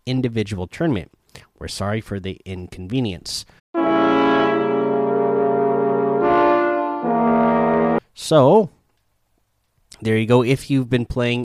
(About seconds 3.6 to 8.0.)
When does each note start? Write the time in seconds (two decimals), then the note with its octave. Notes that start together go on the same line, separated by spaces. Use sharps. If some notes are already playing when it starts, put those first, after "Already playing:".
3.76 C#3 G3 A#3 C#4 E4
6.21 D4 F4
7.03 E2 E3 A#3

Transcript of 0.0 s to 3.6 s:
individual tournament. We're sorry for the inconvenience.